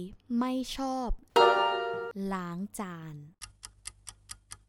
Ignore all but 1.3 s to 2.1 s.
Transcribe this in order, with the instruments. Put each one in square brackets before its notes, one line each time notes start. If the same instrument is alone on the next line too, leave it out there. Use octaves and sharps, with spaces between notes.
[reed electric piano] F#4 F5 [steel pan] G4 D5 [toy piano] A#4 [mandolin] A#5 F6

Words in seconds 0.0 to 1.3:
ไม่ชอบ